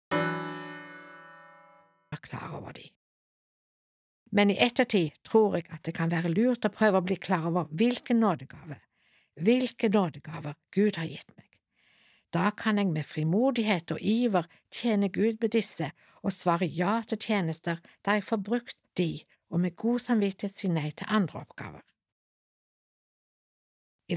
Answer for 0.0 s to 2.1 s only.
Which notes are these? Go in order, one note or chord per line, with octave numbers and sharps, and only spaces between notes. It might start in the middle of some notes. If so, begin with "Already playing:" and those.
E3 F#3 D4